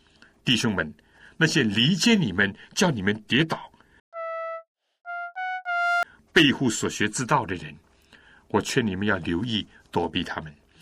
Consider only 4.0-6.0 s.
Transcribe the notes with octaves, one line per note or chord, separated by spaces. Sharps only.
E5
F5
F#5
F5